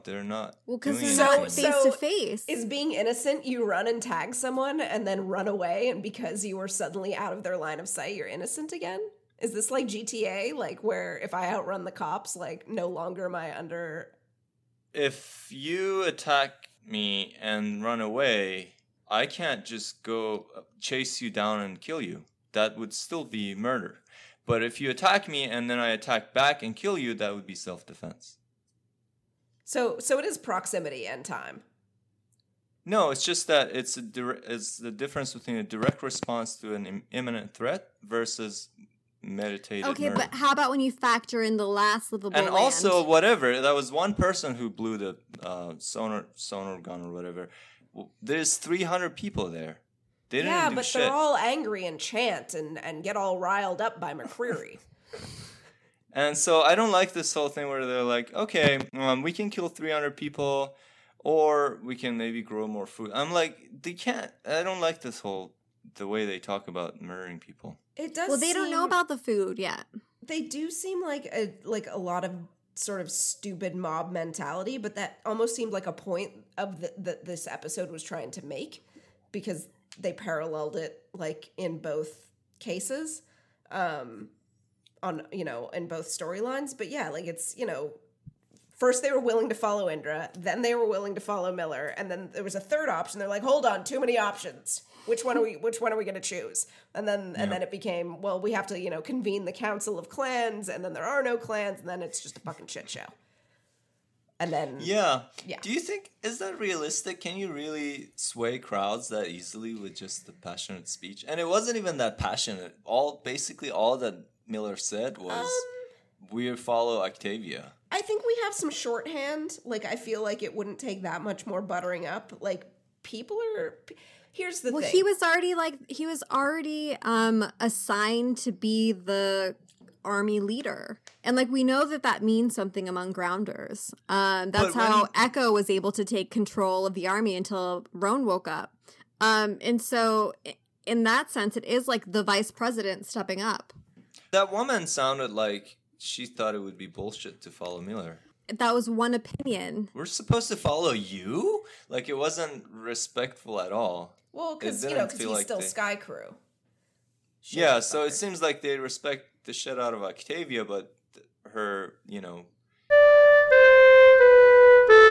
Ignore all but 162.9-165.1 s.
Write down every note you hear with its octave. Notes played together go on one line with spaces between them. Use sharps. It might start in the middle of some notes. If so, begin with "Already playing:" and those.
Already playing: D5
C5
B4
A4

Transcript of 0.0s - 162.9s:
They're not. Well, because doing they're not face So- to face. Is being innocent, you run and tag someone and then run away, and because you were suddenly out of their line of sight, you're innocent again? Is this like GTA, like where if I outrun the cops, like no longer am I under? If you attack me and run away, I can't just go chase you down and kill you. That would still be murder. But if you attack me and then I attack back and kill you, that would be self defense. So, so it is proximity and time. No, it's just that it's a it's the difference between a direct response to an Im- imminent threat versus meditated okay, murder. but how about when you factor in the last livable and land? also whatever that was one person who blew the uh, sonar sonar gun or whatever. Well, There's 300 people there. They didn't yeah, do but shit. they're all angry and chant and and get all riled up by McCreary. And so I don't like this whole thing where they're like, okay, um, we can kill 300 people, or we can maybe grow more food. I'm like, they can't. I don't like this whole the way they talk about murdering people. It does. well, they don't know about the food yet. They do seem like a like a lot of sort of stupid mob mentality, but that almost seemed like a point of the, that this episode was trying to make because they paralleled it like in both cases um on you know in both storylines but yeah like it's you know first they were willing to follow Indra then they were willing to follow Miller and then there was a third option they're like hold on too many options which one are we which one are we going to choose and then and then it became well we have to you know convene the council of clans and then there are no clans and then it's just a fucking shit show and then Yeah. Yeah. Do you think is that realistic? Can you really sway crowds that easily with just the passionate speech? And it wasn't even that passionate. All basically all that Miller said was, Um, "We follow Octavia." I think we have some shorthand. Like I feel like it wouldn't take that much more buttering up. Like people are. Here's the Well, thing. he was already like he was already um assigned to be the army leader. And like we know that that means something among grounders. Um that's But how he- Echo was able to take control of the army until Roan woke up. Um and so in that sense it is like the vice president stepping up. That woman sounded like she thought it would be bullshit to follow Miller. That was one opinion. We're supposed to follow you? Like it wasn't respectful at all. well, because you know, because he's like still they- Sky Crew. Shit, yeah, so it seems like they respect the shit out of Octavia, but th- her, you know,